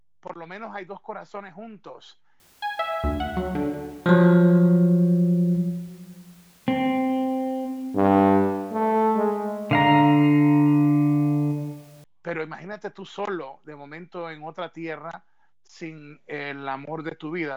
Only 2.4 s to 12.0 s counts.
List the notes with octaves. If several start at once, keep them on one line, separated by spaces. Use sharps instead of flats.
G#5
E5
D2
F#5
F#3
D3
F3 F#3
C4
G2
A3
G#3
D3 F5 A#5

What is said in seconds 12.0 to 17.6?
Pero imagínate tú solo, de momento en otra tierra, sin el amor de tu vida.